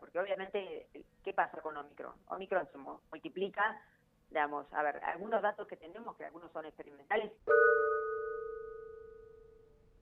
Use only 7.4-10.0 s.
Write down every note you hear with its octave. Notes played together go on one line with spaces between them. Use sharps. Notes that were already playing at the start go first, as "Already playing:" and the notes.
A4 A#4 D5 D#6 F#6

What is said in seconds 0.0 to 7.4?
porque obviamente, ¿qué pasa con Omicron? Omicron se multiplica, digamos, a ver, algunos datos que tenemos, que algunos son experimentales